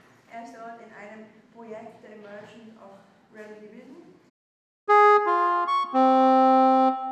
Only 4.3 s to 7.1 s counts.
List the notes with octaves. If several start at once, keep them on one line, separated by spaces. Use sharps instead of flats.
G#4
F4
C#6
C4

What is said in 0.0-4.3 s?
Er ist dort in einem Projekt der Immersion of Real Division